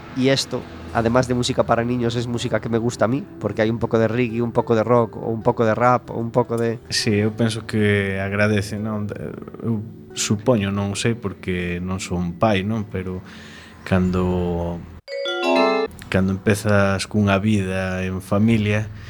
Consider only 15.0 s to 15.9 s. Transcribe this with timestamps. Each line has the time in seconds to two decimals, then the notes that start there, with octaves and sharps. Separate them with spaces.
15.08 B4 C#5
15.25 F4 F#5
15.43 C4 G#4 D5 E5 G#5 A#5
15.56 G3 B3 G#4 A4 D6 E6
15.69 A4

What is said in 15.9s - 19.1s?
cando empezas cunha vida en familia